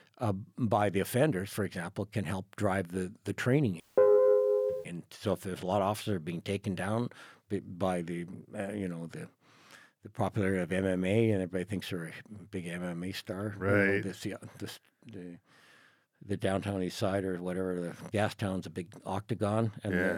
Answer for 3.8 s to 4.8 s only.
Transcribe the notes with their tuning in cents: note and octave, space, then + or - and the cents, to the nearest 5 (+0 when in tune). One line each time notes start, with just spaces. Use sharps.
G#4 +0 C5 -25